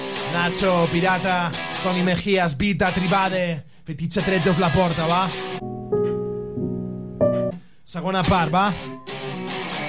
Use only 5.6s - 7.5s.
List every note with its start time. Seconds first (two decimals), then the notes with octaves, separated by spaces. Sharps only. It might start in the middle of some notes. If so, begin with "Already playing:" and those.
Already playing: B2 G#3 F#4
5.92 B2 F#3 G#4
6.56 B2 F#3
7.21 B2 F#3 D5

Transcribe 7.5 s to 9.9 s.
Segona part, va?